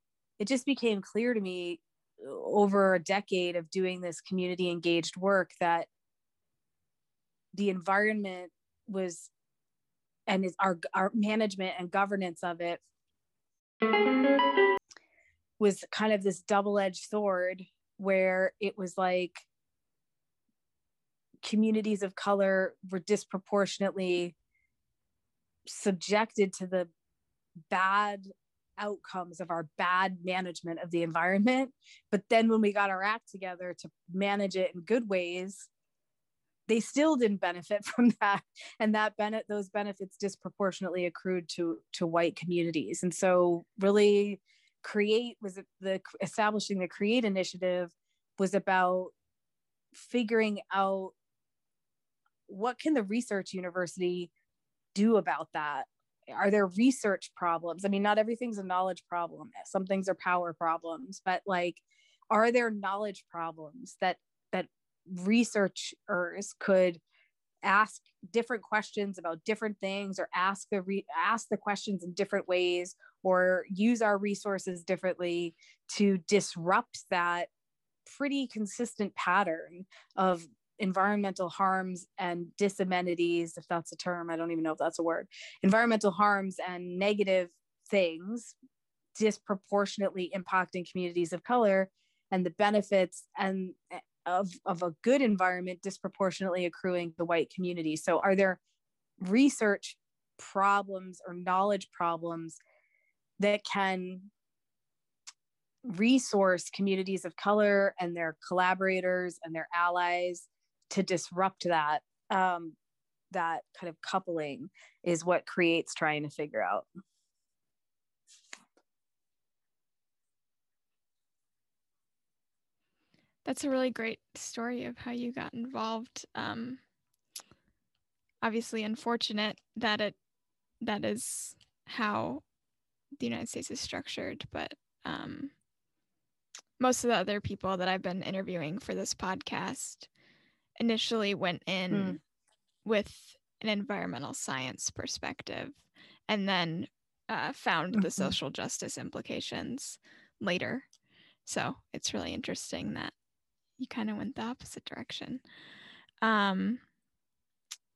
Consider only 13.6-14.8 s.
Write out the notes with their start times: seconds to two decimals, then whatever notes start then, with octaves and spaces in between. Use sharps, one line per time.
13.82 A3
13.93 G#4
14.06 C4
14.24 C#4
14.39 B5
14.57 G4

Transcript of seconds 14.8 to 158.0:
was kind of this double-edged sword where it was like communities of color were disproportionately subjected to the bad outcomes of our bad management of the environment. But then when we got our act together to manage it in good ways they still didn't benefit from that. And that benefit those benefits disproportionately accrued to to white communities. And so really create was the establishing the create initiative was about figuring out what can the research university do about that are there research problems? I mean not everything's a knowledge problem. Some things are power problems but like are there knowledge problems that that researchers could ask different questions about different things or ask the re- ask the questions in different ways or use our resources differently to disrupt that pretty consistent pattern of environmental harms and disamenities if that's a term i don't even know if that's a word environmental harms and negative things disproportionately impacting communities of color and the benefits and eh, of, of a good environment disproportionately accruing the white community. So, are there research problems or knowledge problems that can resource communities of color and their collaborators and their allies to disrupt that? Um, that kind of coupling is what creates trying to figure out. That's a really great story of how you got involved. Um, obviously, unfortunate that it that is how the United States is structured, but um, most of the other people that I've been interviewing for this podcast initially went in mm. with an environmental science perspective and then uh, found mm-hmm. the social justice implications later. So it's really interesting that you kind of went the opposite direction. Um,